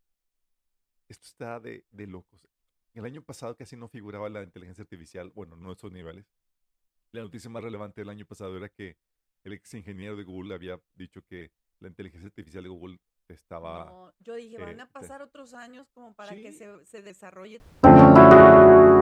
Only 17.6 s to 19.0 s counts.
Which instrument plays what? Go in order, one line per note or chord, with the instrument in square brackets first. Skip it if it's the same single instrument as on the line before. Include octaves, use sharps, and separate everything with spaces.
[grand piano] F#2 D3 F3 A3 D4 [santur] C4
[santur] C#4
E4 F#4
F#4 G#4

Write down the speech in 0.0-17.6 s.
Esto está de, de locos. El año pasado casi no figuraba la inteligencia artificial, bueno, no estos niveles. La noticia más relevante del año pasado era que el ex ingeniero de Google había dicho que la inteligencia artificial de Google estaba... No, yo dije, van eh, a pasar otros años como para que se, se desarrolle